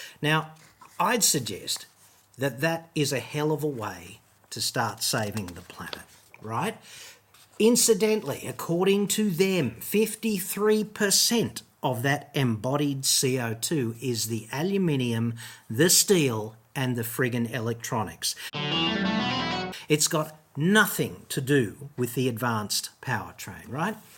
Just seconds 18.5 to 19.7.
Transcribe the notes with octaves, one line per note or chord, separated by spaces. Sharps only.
D3 F#3
E2 E3
F#2 A3
G3
G1 A3
B2 B3
C4
E1 E4
F#3 F#4